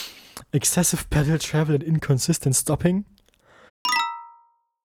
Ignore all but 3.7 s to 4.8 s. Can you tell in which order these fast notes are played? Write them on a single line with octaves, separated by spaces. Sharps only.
B5 D#6 B6 A#5 E6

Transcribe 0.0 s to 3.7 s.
Excessive pedal travel and inconsistent stopping.